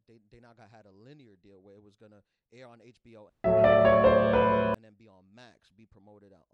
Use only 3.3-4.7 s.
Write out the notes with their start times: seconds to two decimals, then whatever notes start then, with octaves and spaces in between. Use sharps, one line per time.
3.44 A2 F#3 A3 E5
3.64 D5
3.85 C#5
4.04 C5
4.33 B4